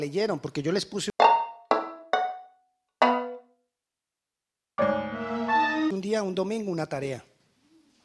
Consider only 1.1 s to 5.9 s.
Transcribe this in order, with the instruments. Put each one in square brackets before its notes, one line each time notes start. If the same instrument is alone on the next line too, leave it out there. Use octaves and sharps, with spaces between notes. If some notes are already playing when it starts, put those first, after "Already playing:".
[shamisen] F5 A5 A#5
E4
F#5
B3 F5 B5
[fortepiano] D2 G#2 [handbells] C#5 D5 D6
[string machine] A#3 E5
[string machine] D#4 D#6 A#6 [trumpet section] A5 [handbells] C#6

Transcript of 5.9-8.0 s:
un día, un domingo, una tarea.